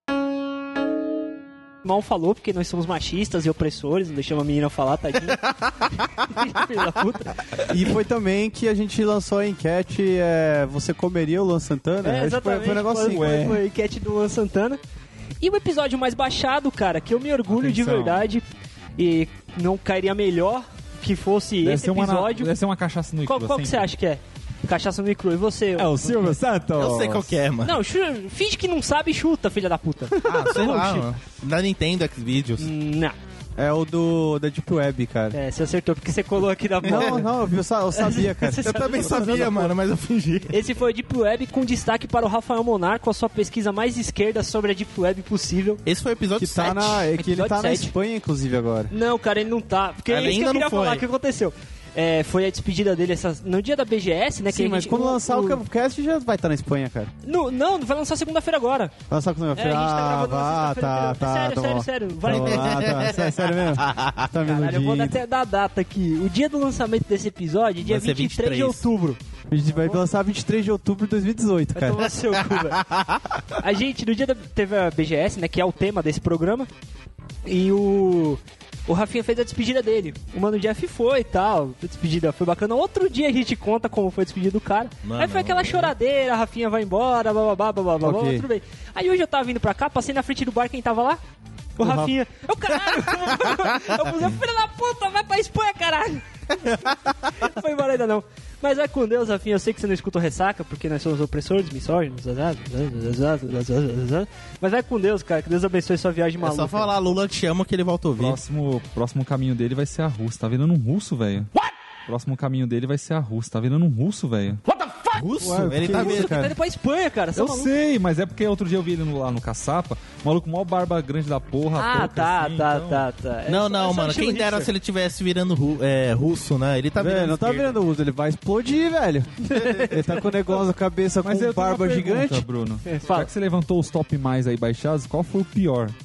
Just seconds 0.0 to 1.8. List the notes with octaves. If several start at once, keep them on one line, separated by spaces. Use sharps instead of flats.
C#4
C#4 D#4 A4 D#5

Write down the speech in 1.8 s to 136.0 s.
mal falou, porque nós somos machistas e opressores, não deixamos a menina falar, tadinha. E foi também que a gente lançou a enquete, é, você comeria o Luan Santana? É, foi, exatamente. foi um negocinho. Foi, é. foi a enquete do Luan Santana. E o episódio mais baixado, cara, que eu me orgulho de Atenção. verdade, e não cairia melhor que fosse deve, esse ser uma, na- episódio. deve ser uma cachaça no Qual, qual que assim. você acha que é? Cachaça no Icru. E você? É o Silvio Santos. Eu sei qual que é, mano. Não, finge que não sabe e chuta, filha da puta. Ah, sei lá, mano. Da Nintendo Xvideos. Não. É o do da Deep Web, cara. É, você acertou porque você colou aqui na Não, não, eu, eu sa- eu sabia, cara. Eu também sabia, mano, mas eu fingi. Esse foi o Deep Web com destaque para o Rafael Monar com a sua pesquisa mais esquerda sobre a Deep Web possível. Esse foi o episódio Que, tá 7. na, é que ele tá na sete. Espanha, inclusive, agora. Não, cara, ele não tá. Porque Ele é isso que eu ainda queria não foi. falar, o que aconteceu. É, foi a despedida dele essa, no dia da BGS, né? Sim, mas gente- quando o- lançar o, o- cast já vai estar na Espanha, cara. No, não, vai lançar segunda-feira agora. Vai lançar com É, a gente tá Ah, gravando sexta-feira. tá, tá, sério, tá sério, sério. Vai. Tá bom, ah, tá, sério, sério mesmo? Tá me Caralho, eu vou dar até dar a data aqui. O dia do lançamento desse episódio, dia Vai ser 23 de 23. outubro. A gente vai lançar 23 de outubro de 2018, Vai cara. tomar seu cu, velho. A gente, no dia da. Teve a BGS, né? Que é o tema desse programa. E o. o Rafinha fez a despedida dele. O Mano Jeff foi e tal. A despedida foi bacana. Outro dia a gente conta como foi a despedida do cara. Mano, Aí foi aquela choradeira, a Rafinha vai embora, bababá, bababá, Ok. tudo bem. Aí hoje eu tava vindo pra cá, passei na frente do bar, quem tava lá? O, Rafinha. Eu, caralho! eu falei, filho da puta, vai pra Espanha, caralho! Não foi embora ainda não. Mas vai com Deus, Rafinha. Eu sei que você não escuta o ressaca, porque nós somos opressores, misóginos. Mas vai com Deus, cara. Que Deus abençoe sua viagem É maluca. só falar, Lula te ama que ele volta a ouvir. Próximo, próximo caminho dele vai ser a Rússia. Tá virando um russo, velho. Próximo caminho dele vai ser a Rússia. Tá virando um russo, velho. Russo? Ué, ele que tá isso, vendo. Tá cara? indo pra Espanha, cara. Você é Eu maluco? sei, mas é porque outro dia eu vi ele no- lá no Caçapa. O maluco, maior barba grande da porra. Ah, tá, assim, tá, então- tá, tá. É Não, não, é mano. Quem dera se ele tivesse virando ru- é, russo, né? Ele tá Velho, virando. não tá virando uso, ele vai explodir, velho. ele tá com o negócio na cabeça Mas com eu tenho uma barba pergunta, gigante. Bruno. É, fala. Já que você levantou os top mais aí baixados, qual foi o pior?